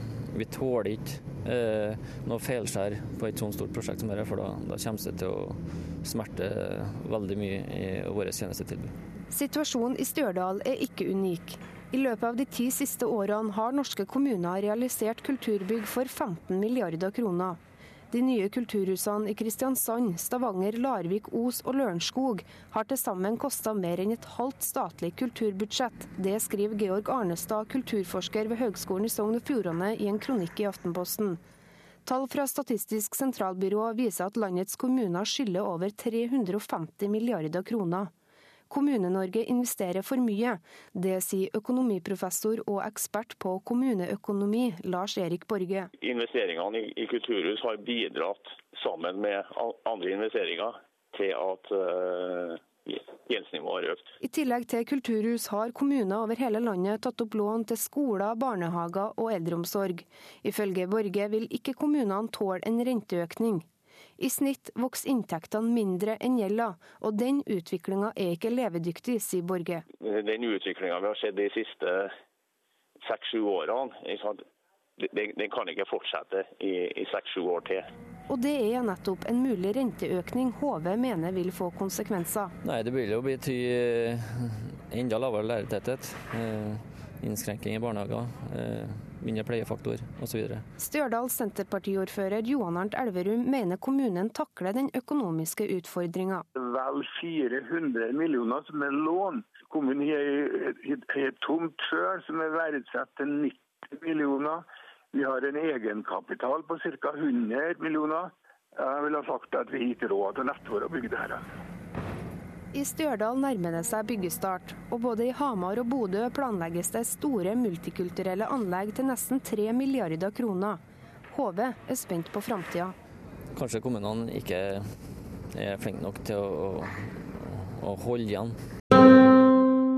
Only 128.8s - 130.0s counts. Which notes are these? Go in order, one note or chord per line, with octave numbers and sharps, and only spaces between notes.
C4